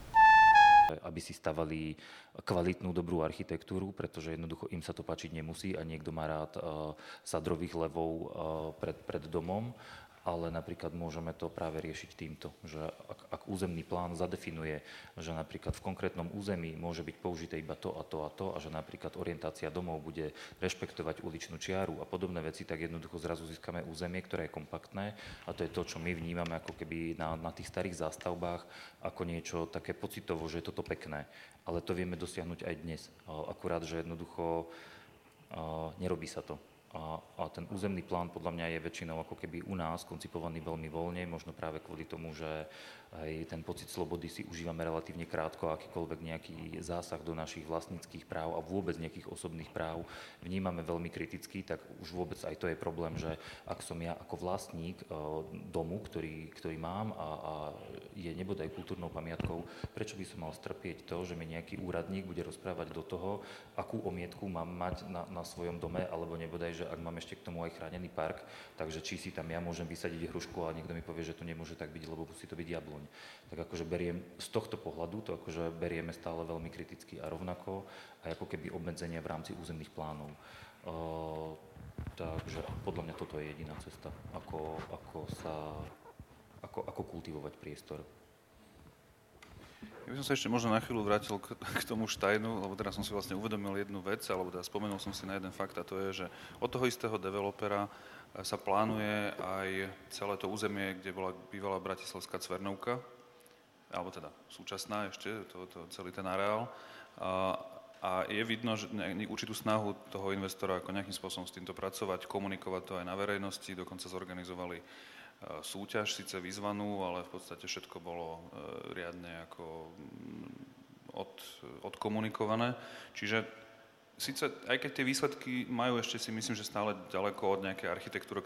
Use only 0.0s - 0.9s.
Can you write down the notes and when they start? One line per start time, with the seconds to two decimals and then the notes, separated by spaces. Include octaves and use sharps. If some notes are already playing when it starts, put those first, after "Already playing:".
0.15 A5
0.54 G#5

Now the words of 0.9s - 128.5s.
aby si stavali kvalitnú, dobrú architektúru, pretože jednoducho im sa to páčiť nemusí a niekto má rád uh, sadrových levov uh, pred, pred domom ale napríklad môžeme to práve riešiť týmto, že ak, ak územný plán zadefinuje, že napríklad v konkrétnom území môže byť použité iba to a to a to a že napríklad orientácia domov bude rešpektovať uličnú čiaru a podobné veci, tak jednoducho zrazu získame územie, ktoré je kompaktné a to je to, čo my vnímame ako keby na, na tých starých zástavbách ako niečo také pocitovo, že je toto pekné. Ale to vieme dosiahnuť aj dnes. Akurát, že jednoducho nerobí sa to. A, a ten územný plán podľa mňa je väčšinou ako keby u nás koncipovaný veľmi voľne, možno práve kvôli tomu, že aj ten pocit slobody si užívame relatívne krátko, akýkoľvek nejaký zásah do našich vlastníckých práv a vôbec nejakých osobných práv vnímame veľmi kriticky, tak už vôbec aj to je problém, že ak som ja ako vlastník e, domu, ktorý, ktorý mám a, a je nebodaj kultúrnou pamiatkou, prečo by som mal strpieť to, že mi nejaký úradník bude rozprávať do toho, akú omietku mám mať na, na svojom dome, alebo nebodaj, že ak mám ešte k tomu aj chránený park, takže či si tam ja môžem vysadiť hrušku a niekto mi povie, že to nemôže tak byť, lebo musí to byť jabloň aspoň. Tak akože beriem z tohto pohľadu, to akože berieme stále veľmi kriticky a rovnako aj ako keby obmedzenia v rámci územných plánov. Uh, takže podľa mňa toto je jediná cesta, ako, ako sa, ako, ako kultivovať priestor. Ja by som sa ešte možno na chvíľu vrátil k, k tomu Štajnu, lebo teraz som si vlastne uvedomil jednu vec, alebo teda spomenul som si na jeden fakt a to je, že od toho istého developera sa plánuje aj celé to územie, kde bola bývalá Bratislavská Cvernovka, alebo teda súčasná ešte, to, to, celý ten areál. A, a je vidno, že určitú snahu toho investora ako nejakým spôsobom s týmto pracovať, komunikovať to aj na verejnosti, dokonca zorganizovali e, súťaž, síce vyzvanú, ale v podstate všetko bolo e, riadne ako od, odkomunikované. Čiže Sice, aj keď tie výsledky majú ešte si myslím, že stále ďaleko od nejakej architektúry,